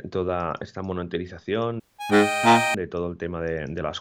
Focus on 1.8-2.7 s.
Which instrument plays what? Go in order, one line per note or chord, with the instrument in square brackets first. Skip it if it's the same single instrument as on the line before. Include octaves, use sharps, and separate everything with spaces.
[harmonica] G#5
[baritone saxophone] G#2 [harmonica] D#5 G5
[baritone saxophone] A#2